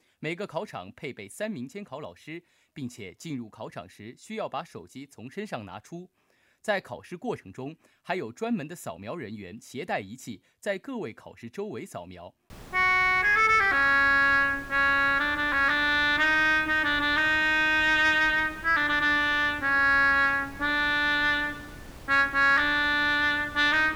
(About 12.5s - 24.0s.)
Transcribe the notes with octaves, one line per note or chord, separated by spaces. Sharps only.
F#4
G#4
A4
A4
G4
C#4
C#4
D4
D4
C#4
D4
D#4
D#4
D4
D4
D#4
E4
D4
D4
D4
C#4
D4
C#4
C#4
D4
D4
D#4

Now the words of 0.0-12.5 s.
每个考场配备三名监考老师，并且进入考场时需要把手机从身上拿出。在考试过程中，还有专门的扫描人员携带仪器在各位考试周围扫描，